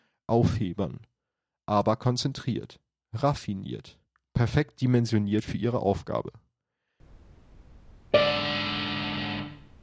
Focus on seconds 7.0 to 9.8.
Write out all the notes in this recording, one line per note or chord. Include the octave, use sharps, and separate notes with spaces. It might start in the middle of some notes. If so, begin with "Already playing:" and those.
G#2 D3 D5